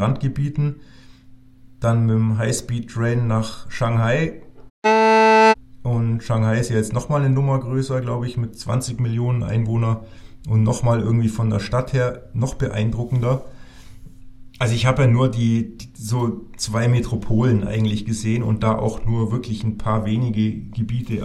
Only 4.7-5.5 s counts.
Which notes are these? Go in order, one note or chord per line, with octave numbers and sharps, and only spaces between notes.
A3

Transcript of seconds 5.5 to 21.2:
Und Shanghai ist ja jetzt nochmal eine Nummer größer, glaube ich, mit 20 Millionen Einwohner und nochmal irgendwie von der Stadt her noch beeindruckender. Also ich habe ja nur die, die, so zwei Metropolen eigentlich gesehen und da auch nur wirklich ein paar wenige Gebiete.